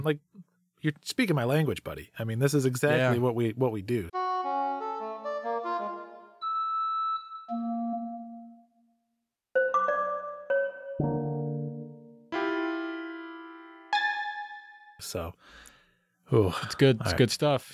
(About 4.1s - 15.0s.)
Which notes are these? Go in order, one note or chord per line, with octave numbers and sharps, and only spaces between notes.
F#4
C#4
A4
A3
D5
A#3
F4
G#3
E6
A#3
C5
D6
D5
C#5
D3 A#3
E4 F4 G4
G#5 A6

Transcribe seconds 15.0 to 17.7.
So. Ooh. It's good. It's good stuff.